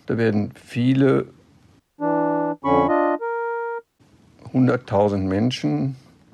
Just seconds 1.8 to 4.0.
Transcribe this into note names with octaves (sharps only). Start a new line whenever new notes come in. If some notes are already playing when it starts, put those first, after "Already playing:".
E3 D4
F2 D3 C#4 B5 C#6
D4 F4 D#5
A#4